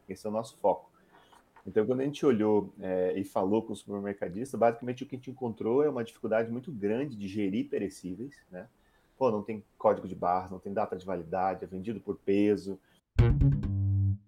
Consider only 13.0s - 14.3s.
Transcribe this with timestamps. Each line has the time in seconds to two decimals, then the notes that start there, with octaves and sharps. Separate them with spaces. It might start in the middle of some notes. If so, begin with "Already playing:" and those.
13.19 A#2
13.30 D3
13.41 C#3
13.52 G2
13.63 G2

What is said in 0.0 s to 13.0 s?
Esse é o nosso foco. Então, quando a gente olhou é, e falou com o supermercadista, basicamente o que a gente encontrou é uma dificuldade muito grande de gerir perecíveis, né? Pô, não tem código de barras, não tem data de validade, é vendido por peso,